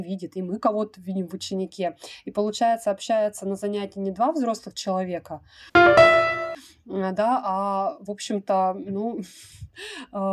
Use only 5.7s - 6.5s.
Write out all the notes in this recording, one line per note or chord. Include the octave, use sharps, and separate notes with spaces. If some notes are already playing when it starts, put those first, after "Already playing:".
F4
D5
E5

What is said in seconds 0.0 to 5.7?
видит, и мы кого-то видим в ученике. И получается, общается на занятии не два взрослых человека,